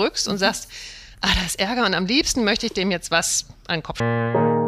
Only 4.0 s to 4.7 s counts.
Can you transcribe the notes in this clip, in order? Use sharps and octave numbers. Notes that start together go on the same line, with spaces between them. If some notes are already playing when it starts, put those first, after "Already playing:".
Already playing: A#2
D#3 A#3 D#4 G#4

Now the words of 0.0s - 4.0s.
drückst und sagst, ah, da ist Ärger und am liebsten möchte ich dem jetzt was an den Kopf